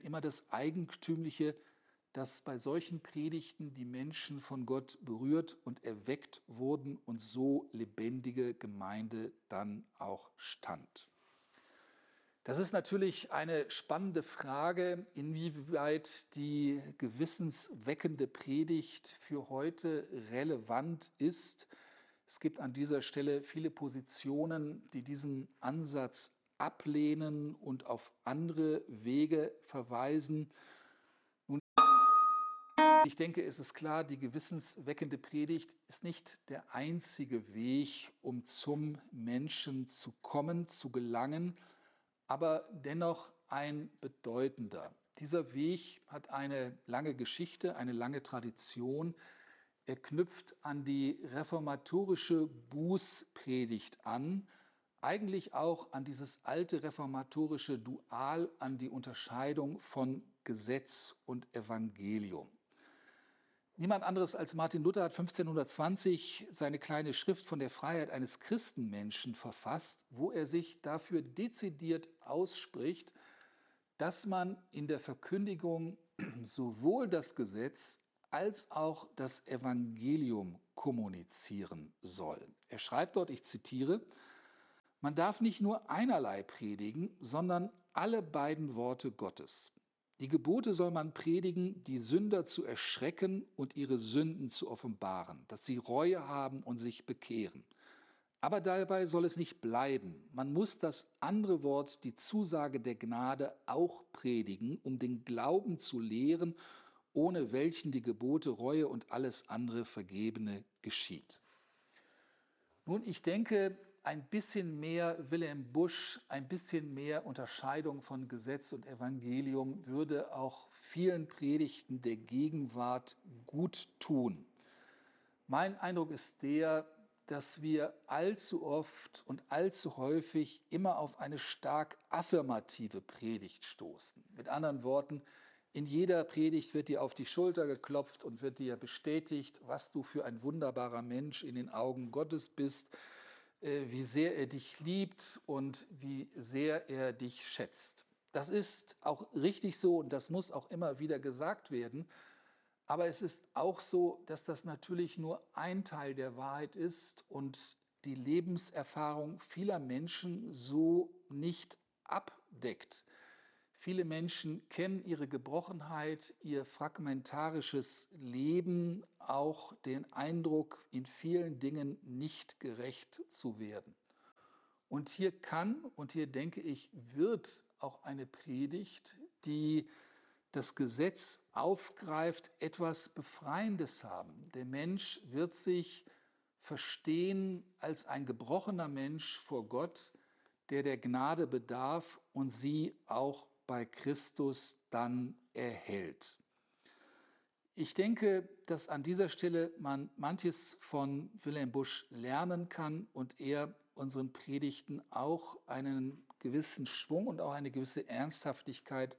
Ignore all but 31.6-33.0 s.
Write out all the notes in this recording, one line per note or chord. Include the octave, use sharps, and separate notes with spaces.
D#6
D#4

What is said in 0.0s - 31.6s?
immer das Eigentümliche, dass bei solchen Predigten die Menschen von Gott berührt und erweckt wurden und so lebendige Gemeinde dann auch stand. Das ist natürlich eine spannende Frage, inwieweit die gewissensweckende Predigt für heute relevant ist. Es gibt an dieser Stelle viele Positionen, die diesen Ansatz ablehnen und auf andere Wege verweisen. Nun,